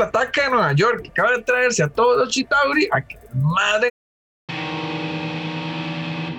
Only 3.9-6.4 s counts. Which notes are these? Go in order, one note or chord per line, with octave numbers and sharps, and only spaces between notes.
E2 D#3